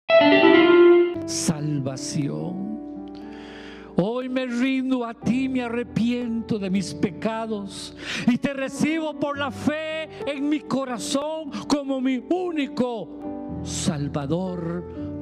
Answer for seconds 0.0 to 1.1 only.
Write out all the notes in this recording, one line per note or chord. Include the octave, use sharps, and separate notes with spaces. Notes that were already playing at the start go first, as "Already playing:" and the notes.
E5
D4
G4
E4
F4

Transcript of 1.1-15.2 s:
salvación. Hoy me rindo a ti, me arrepiento de mis pecados y te recibo por la fe en mi corazón como mi único Salvador